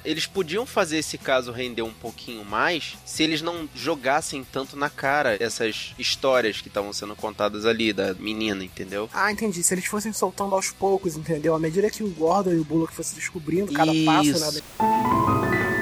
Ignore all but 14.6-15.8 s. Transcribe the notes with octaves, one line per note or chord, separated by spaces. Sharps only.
A3 A5
B2
B5
C2 C6
C2 D#6
F#3 A6
B6
A6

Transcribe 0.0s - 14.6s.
Eles podiam fazer esse caso render um pouquinho mais se eles não jogassem tanto na cara essas histórias que estavam sendo contadas ali da menina, entendeu? Ah, entendi. Se eles fossem soltando aos poucos, entendeu? À medida que o Gordon e o Bullock fossem descobrindo cada passo né, da Isso.